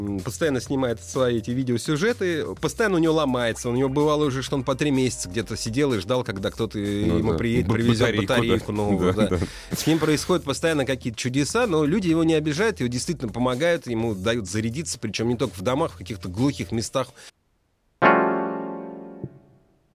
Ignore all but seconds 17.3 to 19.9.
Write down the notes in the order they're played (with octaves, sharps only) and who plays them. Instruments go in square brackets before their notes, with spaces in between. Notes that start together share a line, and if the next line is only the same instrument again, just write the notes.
[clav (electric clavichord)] F3 G3 A3 C#4 F4 F#4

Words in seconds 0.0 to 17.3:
Постоянно снимает свои эти видеосюжеты, постоянно у него ломается. У него бывало уже, что он по три месяца где-то сидел и ждал, когда кто-то ну, ему да. приедет, привезет батарейку, батарейку да. новую. Да, да. Да. С ним происходят постоянно какие-то чудеса, но люди его не обижают, его действительно помогают, ему дают зарядиться, причем не только в домах, в каких-то глухих местах